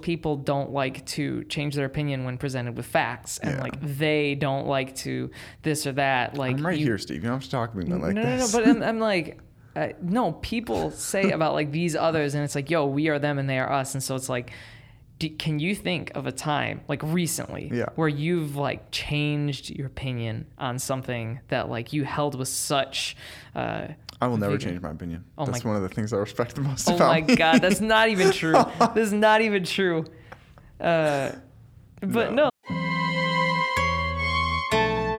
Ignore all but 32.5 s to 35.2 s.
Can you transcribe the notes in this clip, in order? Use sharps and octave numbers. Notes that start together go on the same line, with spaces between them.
E3 F#3 C4 C5 B5 C6
E2 C#5
C6 C#6
B1 F3 A3 D4 A5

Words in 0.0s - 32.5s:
people don't like to change their opinion when presented with facts, and Yeah. like they don't like to this or that. Like I'm right you- here, Steve. You don't have to talk to me like no, this. no, no. But I'm, I'm like, uh, no. People say about like these others, and it's like, yo, we are them and they are us, and so it's like. Do, can you think of a time like recently Yeah. where you've like changed your opinion on something that like you held with such uh, I will never change my opinion. Oh That's my- one of the things I respect the most Oh my me. god, that's not even true. this is not even true. Uh, but no.